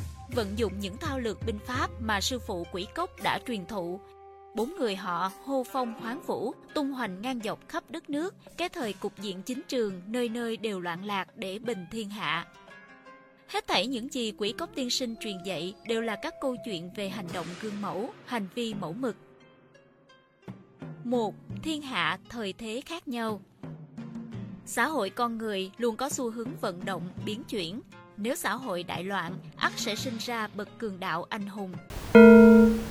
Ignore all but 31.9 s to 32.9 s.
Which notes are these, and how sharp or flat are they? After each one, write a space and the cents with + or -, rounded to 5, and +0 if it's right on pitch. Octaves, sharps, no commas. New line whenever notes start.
A3 +0 A#4 +0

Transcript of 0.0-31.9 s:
Vận dụng những thao lược binh pháp mà sư phụ quỷ cốc đã truyền thụ, bốn người họ hô phong hoáng vũ, tung hoành ngang dọc khắp đất nước, cái thời cục diện chính trường nơi nơi đều loạn lạc để bình thiên hạ. Hết thảy những gì quỷ cốc tiên sinh truyền dạy đều là các câu chuyện về hành động gương mẫu, hành vi mẫu mực. một Thiên hạ thời thế khác nhau Xã hội con người luôn có xu hướng vận động, biến chuyển. Nếu xã hội đại loạn, ắt sẽ sinh ra bậc cường đạo anh hùng.